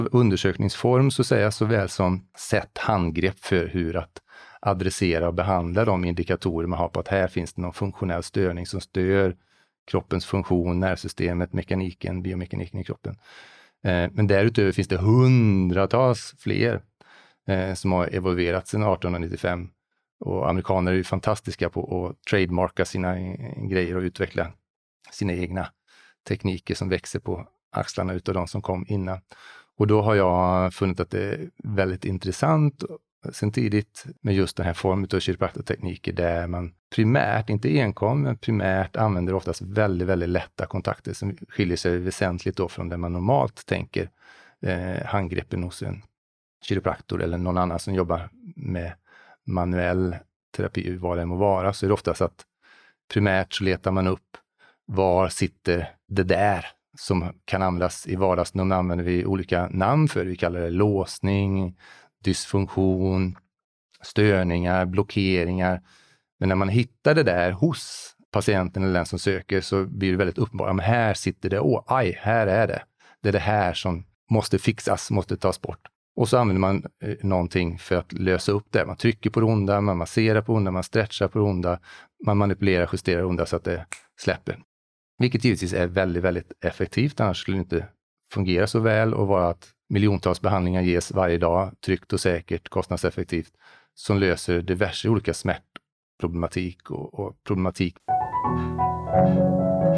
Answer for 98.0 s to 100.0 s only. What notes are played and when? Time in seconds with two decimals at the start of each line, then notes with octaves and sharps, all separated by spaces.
98.08 F#5
98.21 A5
98.32 B5
98.44 E2 B2 A5 C#6
98.78 F#5 B5
99.07 E5
99.13 F#2 C#3 E3 C#5 F#5
99.36 C#5
99.47 C#5
99.59 E5
99.81 E3 C#5